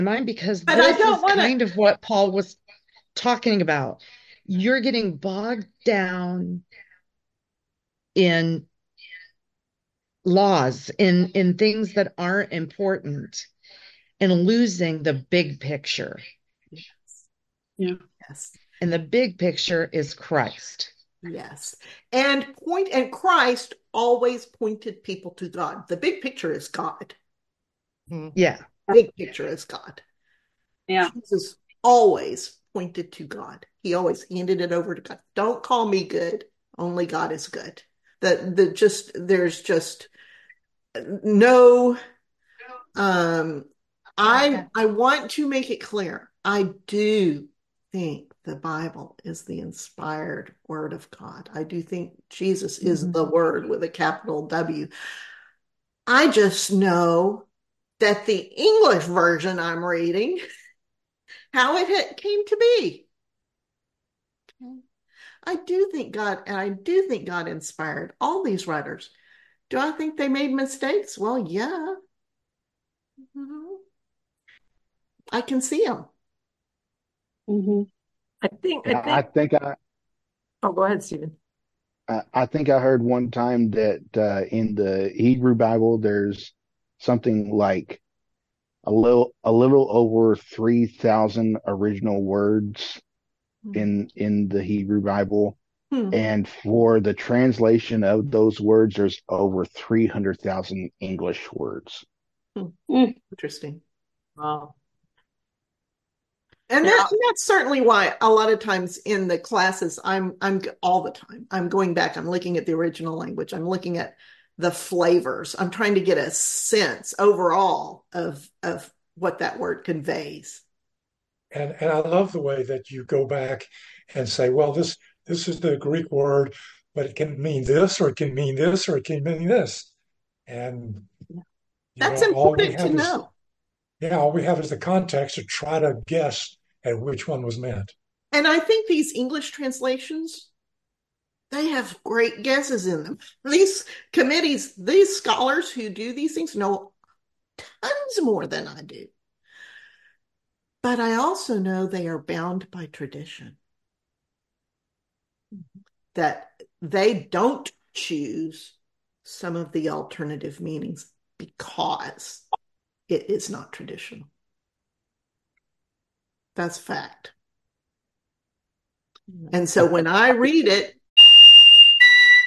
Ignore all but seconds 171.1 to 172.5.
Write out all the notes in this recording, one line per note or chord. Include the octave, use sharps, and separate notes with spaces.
F7
B6